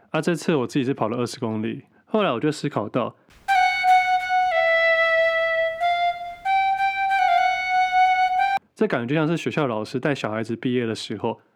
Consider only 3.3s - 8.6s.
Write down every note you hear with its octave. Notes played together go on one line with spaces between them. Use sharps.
G5
F#5
F#5
F#5
E5
F5
G5
G5
G5
F#5
F5
F#5
G5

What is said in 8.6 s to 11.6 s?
这感觉就像是学校老师带小孩子毕业的时候，